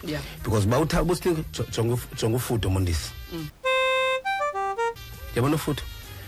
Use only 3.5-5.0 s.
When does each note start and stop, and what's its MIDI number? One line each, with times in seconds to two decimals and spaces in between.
3.65 4.15 72
4.25 4.39 79
4.40 4.49 74
4.54 4.71 67
4.77 4.88 70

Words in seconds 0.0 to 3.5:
Yeah. because ba utha businike jonga uf- jonga ufudo mondisi.